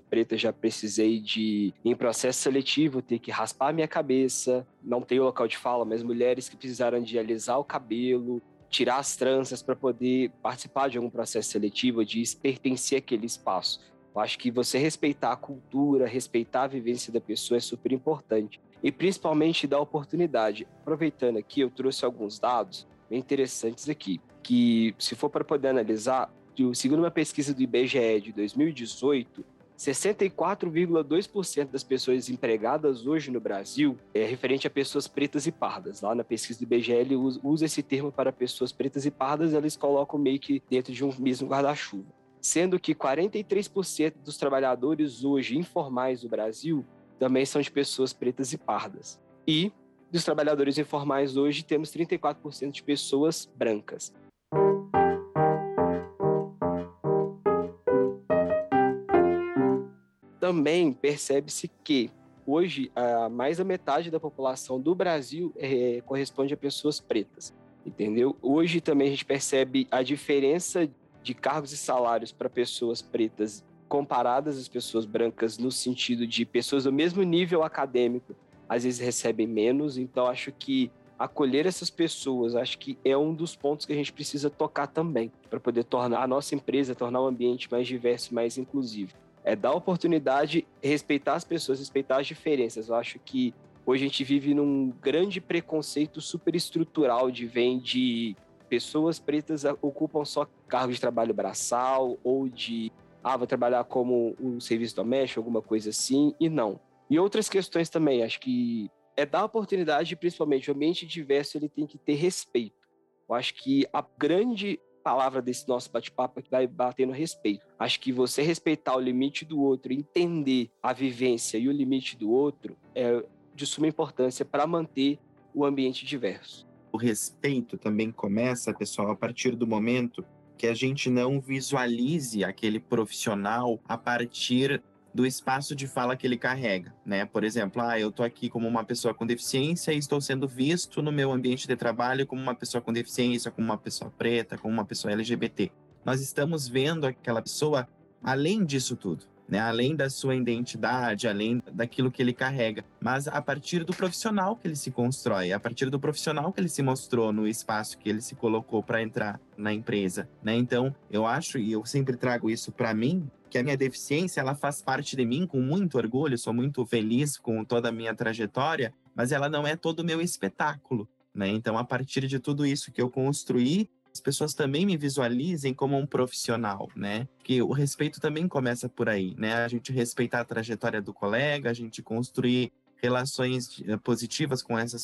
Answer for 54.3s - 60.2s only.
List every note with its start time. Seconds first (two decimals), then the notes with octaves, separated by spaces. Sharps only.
54.52 D#3 G3
54.94 F2 G4
55.36 D#3 G3 G4
55.78 F2
56.20 D#3 G3
56.62 F2
57.04 D#3 G3
57.46 F2 G#4
57.87 C3 G3 B4
58.30 F2 D#5
58.50 D#5
58.72 C3 G3 G4
59.09 G4
59.14 F2 F4
59.56 C3 G3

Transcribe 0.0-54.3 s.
preta, já precisei de, em processo seletivo, ter que raspar minha cabeça, não tenho local de fala, mas mulheres que precisaram de alisar o cabelo, tirar as tranças para poder participar de algum processo seletivo, de pertencer àquele espaço. Eu acho que você respeitar a cultura, respeitar a vivência da pessoa é super importante. E principalmente dar oportunidade. Aproveitando aqui, eu trouxe alguns dados bem interessantes aqui que, se for para poder analisar, segundo uma pesquisa do IBGE de 2018, 64,2% das pessoas empregadas hoje no Brasil é referente a pessoas pretas e pardas. Lá na pesquisa do IBGE, ele usa, usa esse termo para pessoas pretas e pardas, eles colocam meio que dentro de um mesmo guarda-chuva. Sendo que 43% dos trabalhadores hoje informais do Brasil também são de pessoas pretas e pardas. E dos trabalhadores informais hoje temos 34% de pessoas brancas